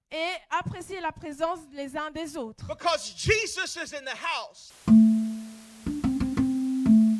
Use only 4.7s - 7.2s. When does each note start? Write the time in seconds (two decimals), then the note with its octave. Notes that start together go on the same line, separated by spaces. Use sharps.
4.88 A3
5.86 D4
6.04 C4
6.20 C4
6.37 C4
6.86 A3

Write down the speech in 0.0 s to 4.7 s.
et apprécier la présence les uns des autres. Because Jesus is in the house.